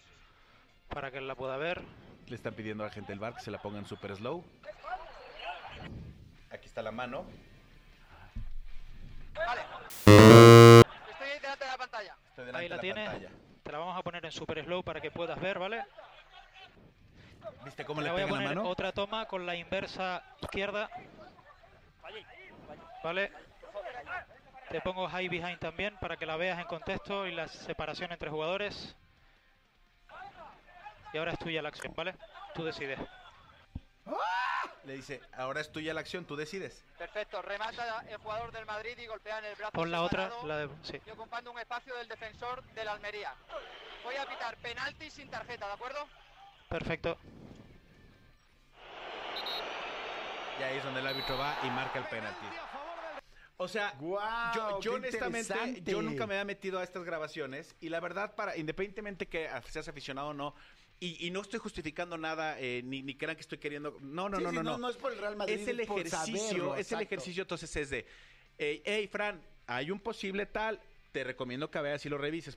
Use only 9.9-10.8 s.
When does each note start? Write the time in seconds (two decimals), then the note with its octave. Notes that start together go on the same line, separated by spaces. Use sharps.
10.07 G#2
10.19 A2
10.30 A#2